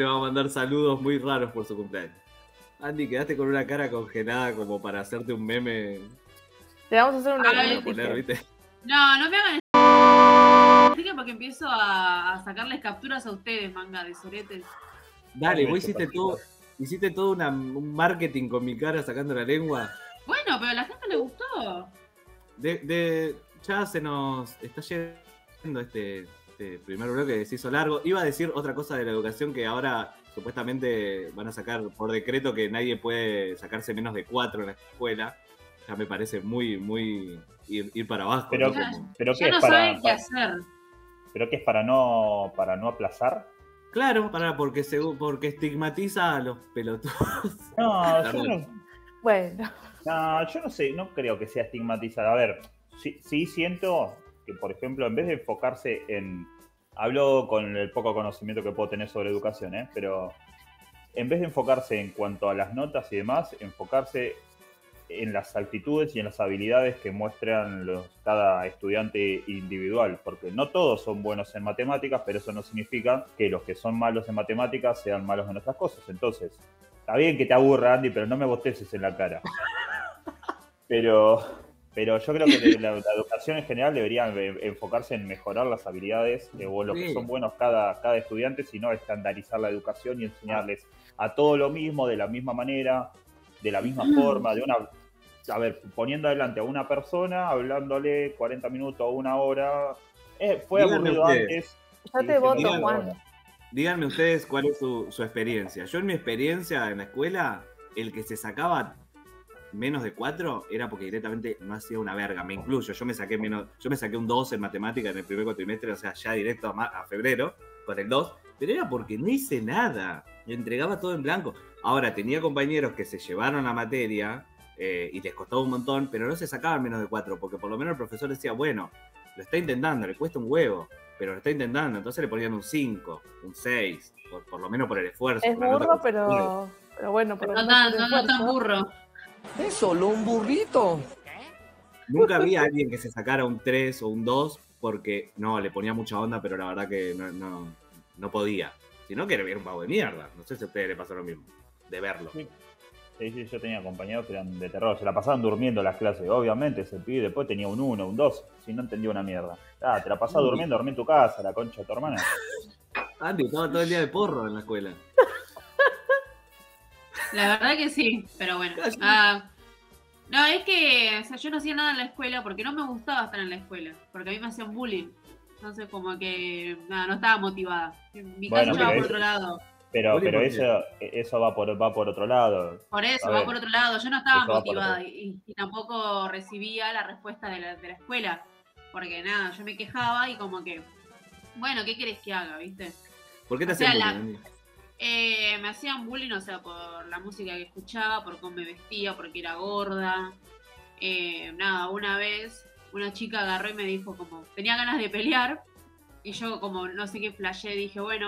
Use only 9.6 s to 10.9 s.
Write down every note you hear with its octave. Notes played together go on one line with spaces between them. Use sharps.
B3 D4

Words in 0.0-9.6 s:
va a mandar saludos muy raros por su cumpleaños. Andy, quedaste con una cara congelada como para hacerte un meme Te vamos a hacer poner, sticker. ¿viste? No, no me hagan